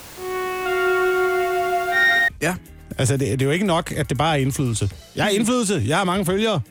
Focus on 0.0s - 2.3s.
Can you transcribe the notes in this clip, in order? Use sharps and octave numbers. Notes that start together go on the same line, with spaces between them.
F#4
F5
G5 A#6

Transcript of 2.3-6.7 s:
Ja, Altså, det, det er jo ikke nok, at det bare er indflydelse. Jeg har indflydelse, jeg har mange følgere.